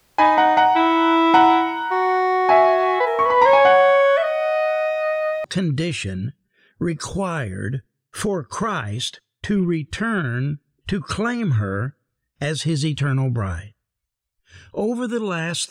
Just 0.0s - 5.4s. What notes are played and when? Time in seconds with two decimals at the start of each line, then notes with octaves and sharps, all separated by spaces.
0.18 D#4 G#5 B5
0.37 F#5 A#5
0.57 F#5 A#5
0.76 E4
1.34 F#5 A#5
1.91 F#4
2.49 E5 G#5
3.00 B4
3.07 A#4
3.19 C#6
3.26 B4 B5
3.41 C#5 A#5
3.53 G#5
3.65 F#5
4.17 E5
4.23 D#5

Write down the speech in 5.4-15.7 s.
condition required for Christ to return to claim her as his eternal bride. Over the last